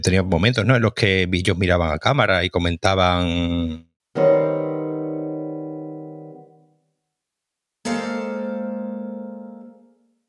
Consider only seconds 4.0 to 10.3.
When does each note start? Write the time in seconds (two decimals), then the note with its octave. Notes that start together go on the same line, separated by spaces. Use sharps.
4.15 D#3 G3 B3 C4 C#5
7.85 G#3 A#3 A4 C5 D5 F5